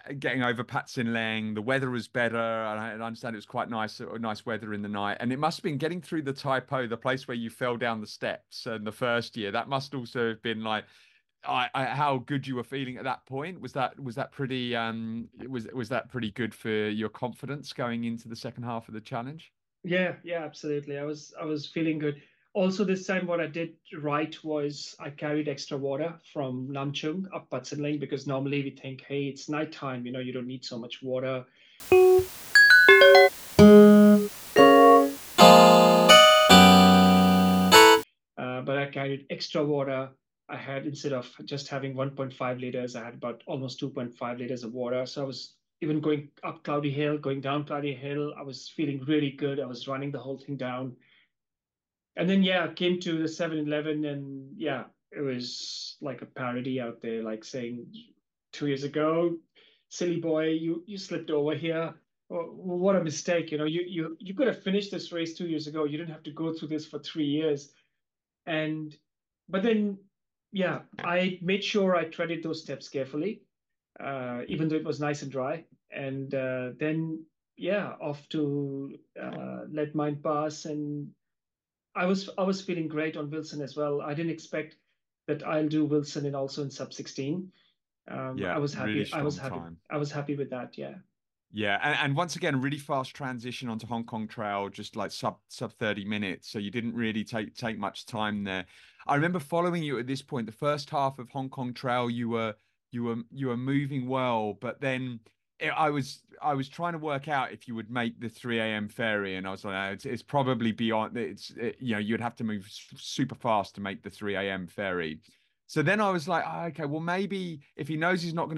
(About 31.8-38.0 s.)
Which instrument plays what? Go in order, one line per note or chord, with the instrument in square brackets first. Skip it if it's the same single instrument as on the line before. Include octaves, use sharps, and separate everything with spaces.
[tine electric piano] F#4
[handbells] G#6
F#6
G4
C#5
F#5
[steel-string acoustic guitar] G#3
[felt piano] C#4 G#4 [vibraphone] A#4 F5 C#6
[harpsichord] F3 G#3 A#3 F4
D5 D#5 F#5
F#2 B3 G4 D6
E4 A4 B4 A#5 C#6